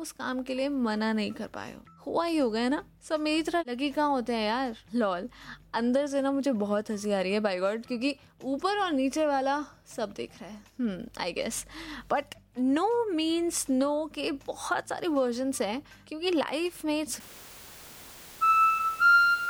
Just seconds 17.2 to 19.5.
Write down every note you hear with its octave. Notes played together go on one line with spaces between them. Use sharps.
E6
F6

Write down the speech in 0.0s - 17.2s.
उस काम के लिए मना नहीं कर पाए हो। हुआ ही होगा, है ना? सब मेरी तरह लगी कहाँ होते हैं यार? लॉल, अंदर से ना मुझे बहुत हँसी आ रही है बाई गॉड क्योंकि ऊपर और नीचे वाला सब देख रहा है। I guess but no means no के बहुत सारे वर्जन्स हैं, क्योंकि लाइफ में it's